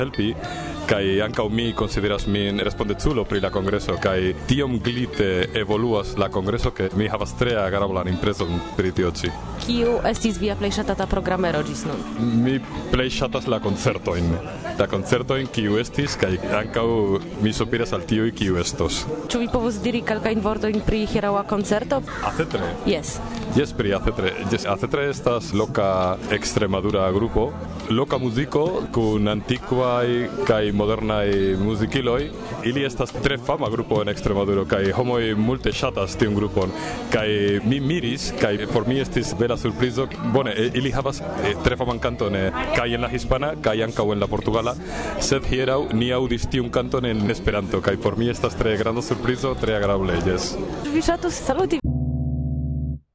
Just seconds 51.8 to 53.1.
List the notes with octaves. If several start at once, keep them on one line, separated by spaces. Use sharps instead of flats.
D2 C3 B3